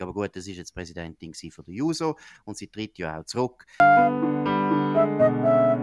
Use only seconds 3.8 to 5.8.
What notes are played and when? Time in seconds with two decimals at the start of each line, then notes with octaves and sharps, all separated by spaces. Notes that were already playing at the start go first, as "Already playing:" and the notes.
Already playing: D3 G3 F5
3.97 B3
4.22 D3
4.46 G3
4.71 D3
4.94 G#3 E5
5.19 B2 D#5
5.43 C#4 E5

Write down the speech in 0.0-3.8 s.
Aber gut, das ist jetzt Präsidentin von der JUSO und sie tritt ja auch zurück.